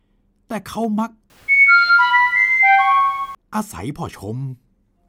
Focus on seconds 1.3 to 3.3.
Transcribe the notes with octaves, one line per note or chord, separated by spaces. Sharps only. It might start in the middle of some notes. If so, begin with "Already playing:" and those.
C#7
F6
B5
B6
C7
G5
C#6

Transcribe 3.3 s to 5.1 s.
อาศัยพ่อชม